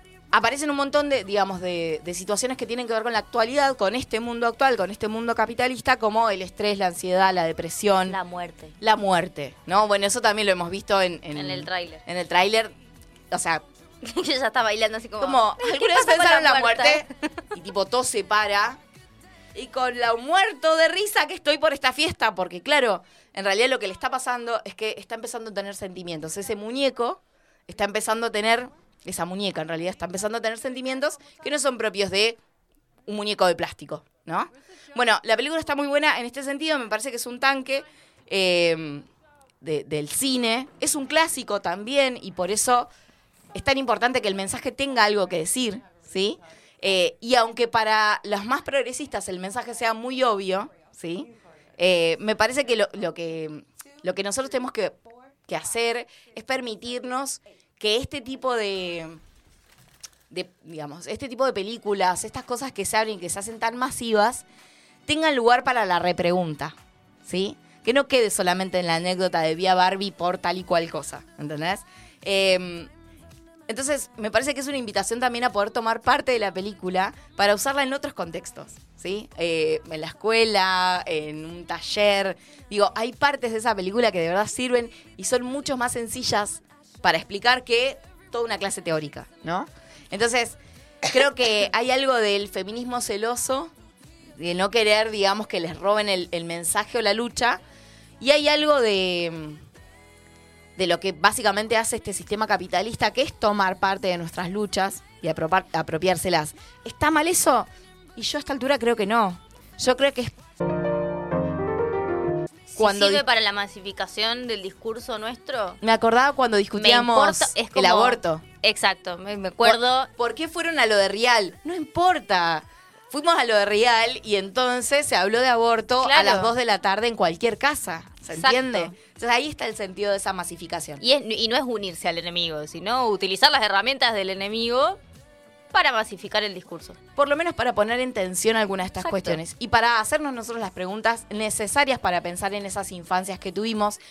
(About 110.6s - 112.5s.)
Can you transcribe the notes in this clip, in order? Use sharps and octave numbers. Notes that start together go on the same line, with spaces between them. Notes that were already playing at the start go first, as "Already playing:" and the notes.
Already playing: D#2 D3 F3 A#4 C5 D5
D#5
D5
F2 D#3 C5
G4
A4
A#4
G4
F4
D#3 F4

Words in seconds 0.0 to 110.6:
aparecen un montón de, digamos, de, de situaciones que tienen que ver con la actualidad, con este mundo actual, con este mundo capitalista, como el estrés, la ansiedad, la depresión, La la, muerte. muerte, ¿no? Bueno, eso también lo hemos visto en, En el tráiler. En el tráiler, o sea, Yo ya estaba bailando así como. como, ¿qué ¿alguna vez pensaron en la muerta? muerte? Y tipo, todo se para. Y con la muerto de risa que estoy por esta fiesta, porque claro, en realidad lo que le está pasando es que está empezando a tener sentimientos. Ese muñeco está empezando a tener, esa muñeca en realidad está empezando a tener sentimientos que no son propios de un muñeco de plástico, ¿no? Bueno, la película está muy buena en este sentido, me parece que es un tanque eh, de- del cine, es un clásico también y por eso es tan importante que el mensaje tenga algo que decir, ¿sí? Eh, y aunque para los más progresistas el mensaje sea muy obvio, ¿sí? Eh, me parece que lo, que lo que nosotros tenemos que hacer es permitirnos que este tipo de, digamos, este tipo de películas, estas cosas que se abren, que se hacen tan masivas, tengan lugar para la repregunta, ¿sí? Que no quede solamente en la anécdota de vía Barbie por tal y cual cosa, ¿entendés? Eh, Entonces, me parece que es una invitación también a poder tomar parte de la película para usarla en otros contextos, ¿sí? Eh, en la escuela, en un taller. Digo, hay partes de esa película que de verdad sirven y son mucho más sencillas para explicar que toda una clase teórica, ¿no? Entonces, creo que hay algo del feminismo celoso, de no querer, digamos, que les roben el, mensaje o la lucha, y hay algo de de lo que básicamente hace este sistema capitalista, que es tomar parte de nuestras luchas y apropiárselas. ¿Está mal eso? Y yo a esta altura creo que no. Yo creo que es